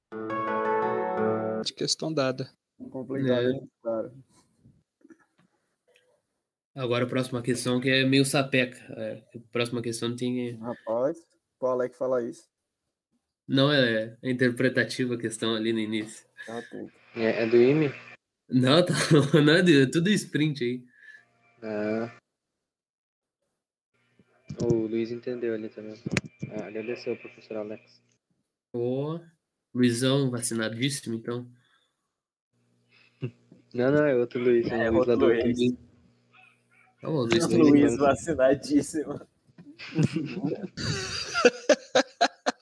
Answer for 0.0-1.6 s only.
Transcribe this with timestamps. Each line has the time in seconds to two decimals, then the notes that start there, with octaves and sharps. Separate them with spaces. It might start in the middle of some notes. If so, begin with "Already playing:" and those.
0.12 A2
0.30 C#5
0.47 A3 B4
0.65 A4
0.82 F#3 A4
1.17 A2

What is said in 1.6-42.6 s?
de questão dada. Complicado, É. cara. Agora a próxima questão que é meio sapeca. É, a próxima questão tem. Rapaz, qual é que fala isso? Não é, é interpretativa a questão ali no início. Já tem. É, é do IME? Não, tá, não é de- tudo sprint aí. Ah. O Luiz entendeu ali também. Ah, agradeceu, professor Alex. Ô, Luizão vacinadíssimo, então. Não, não, é outro Luiz. É, É, o outro Luiz. Luiz. Tá bom, Luiz, Luiz. Luiz vacinadíssimo.